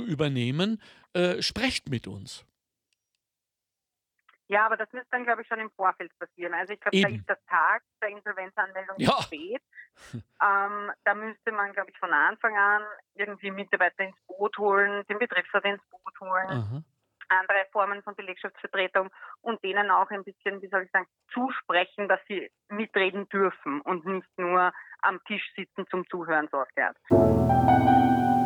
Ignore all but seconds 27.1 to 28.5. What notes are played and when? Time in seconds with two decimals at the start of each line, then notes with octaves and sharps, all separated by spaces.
27.11 E2 B2 A3 C#4 E5
27.49 G5
27.68 F#5
27.87 G5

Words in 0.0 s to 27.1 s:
übernehmen, äh, sprecht mit uns. Ja, aber das müsste dann, glaube ich, schon im Vorfeld passieren. Also ich glaube, da ist der Tag der Insolvenzanmeldung ja. spät. ähm, da müsste man, glaube ich, von Anfang an irgendwie Mitarbeiter ins Boot holen, den Betriebsrat ins Boot holen. Aha. andere Formen von Belegschaftsvertretung und denen auch ein bisschen, wie soll ich sagen, zusprechen, dass sie mitreden dürfen und nicht nur am Tisch sitzen zum Zuhören so auf